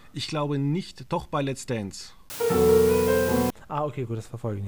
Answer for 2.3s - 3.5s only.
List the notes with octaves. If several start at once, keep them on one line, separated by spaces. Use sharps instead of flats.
A#4
E2 B2 F#3 B3 A4
A#4
B4
C5
B2 F#3 B3 B4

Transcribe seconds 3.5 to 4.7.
Ah, okay, gut, das verfolge ich nicht.